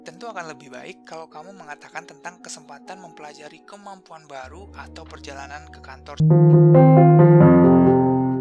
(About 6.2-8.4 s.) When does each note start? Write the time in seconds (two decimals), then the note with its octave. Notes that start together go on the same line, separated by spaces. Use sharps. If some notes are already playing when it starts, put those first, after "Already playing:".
Already playing: D#3
6.30 F3
6.53 F3
6.74 C4
6.97 F4
7.19 F3
7.41 F2
7.63 C3
7.86 C3